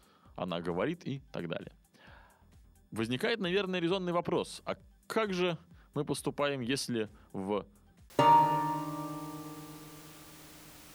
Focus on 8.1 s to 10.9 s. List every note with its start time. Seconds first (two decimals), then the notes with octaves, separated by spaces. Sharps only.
8.19 D3 D#3 A#4 D5 A#5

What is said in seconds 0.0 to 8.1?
она говорит и так далее. Возникает, наверное, резонный вопрос. А как же мы поступаем, если в...